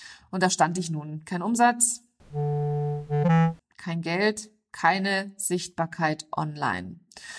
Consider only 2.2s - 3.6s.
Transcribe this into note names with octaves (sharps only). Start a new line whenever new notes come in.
D3
D3
F3
E3